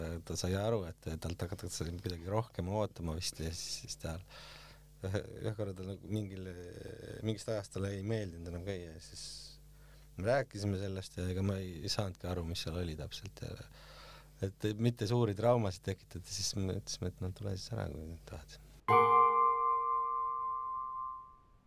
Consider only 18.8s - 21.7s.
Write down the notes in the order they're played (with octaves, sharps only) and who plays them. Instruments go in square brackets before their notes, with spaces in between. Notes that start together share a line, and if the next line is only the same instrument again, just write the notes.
[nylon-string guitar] G#4 A#4 F#5 [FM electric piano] C6 D6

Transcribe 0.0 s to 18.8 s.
ta sai aru, et talt hakatakse midagi rohkem ootama vist ja siis, siis ta ühe korra tal nagu mingil, mingist ajast talle ei meeldinud enam käia ja siis me rääkisime sellest ja ega ma ei, ei saanudki aru, mis seal oli täpselt ja et mitte suuri traumasid tekitada, siis me ütlesime, et no tule siis ära, kui tahad.